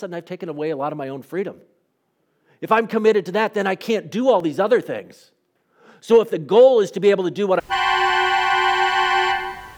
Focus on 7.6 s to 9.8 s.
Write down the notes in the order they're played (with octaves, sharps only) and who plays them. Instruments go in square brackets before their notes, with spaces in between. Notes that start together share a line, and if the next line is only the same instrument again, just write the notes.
[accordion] F#4 G5 A5 B5 C6 F#6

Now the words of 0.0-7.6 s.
sudden I've taken away a lot of my own freedom. If I'm committed to that, then I can't do all these other things. So if the goal is to be able to do what